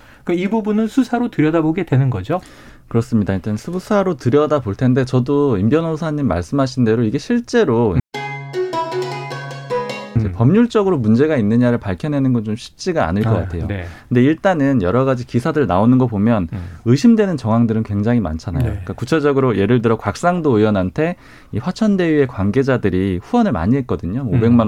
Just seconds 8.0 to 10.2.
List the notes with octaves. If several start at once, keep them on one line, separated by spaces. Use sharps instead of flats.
C#3 G#4
C#3 F#4
E4
C#3 F#4
B4
G#4
C#3 C#5
C#5
G#3 B4
C#5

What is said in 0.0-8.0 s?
그러니까 이 부분은 수사로 들여다보게 되는 거죠. 그렇습니다. 일단 수사로 들여다 볼 텐데 저도 임 변호사님 말씀하신 대로 이게 실제로 음.